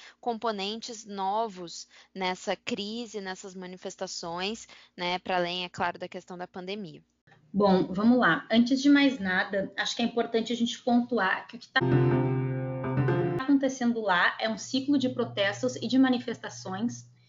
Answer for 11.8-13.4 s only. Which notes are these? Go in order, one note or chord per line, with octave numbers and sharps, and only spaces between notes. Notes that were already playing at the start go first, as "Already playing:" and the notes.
Already playing: C3 F3
D3
C3
C3
D3
F3
F3